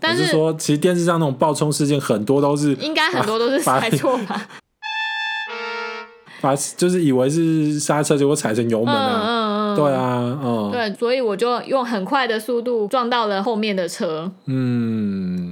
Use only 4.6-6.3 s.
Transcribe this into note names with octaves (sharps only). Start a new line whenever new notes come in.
G#5 A5
A3 A#3 A4 A#4